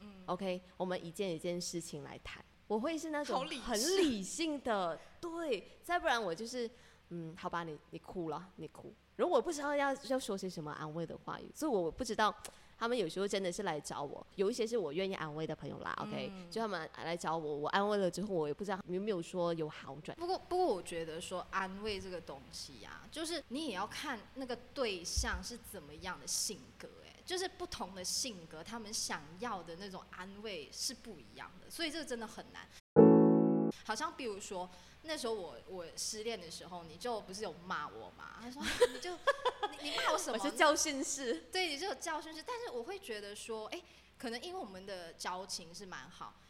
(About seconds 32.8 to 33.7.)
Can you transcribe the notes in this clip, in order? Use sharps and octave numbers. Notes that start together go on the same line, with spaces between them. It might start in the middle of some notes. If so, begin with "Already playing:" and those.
E3 A3 C#4 F#4 A4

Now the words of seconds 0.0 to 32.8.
，OK，我们一件一件事情来谈。”我会是那种很理性的，对。再不然我就是，嗯，好吧，你你哭了，你哭。如果我不知道要要说些什么安慰的话语，所以我不知道。他们有时候真的是来找我，有一些是我愿意安慰的朋友啦。OK，就他们来找我，我安慰了之后，我也不知道有没有说有好转。不过，不过我觉得说安慰这个东西呀，就是你也要看那个对象是怎么样的性格。哎，就是不同的性格，他们想要的那种安慰是不一样的，所以这个真的很难。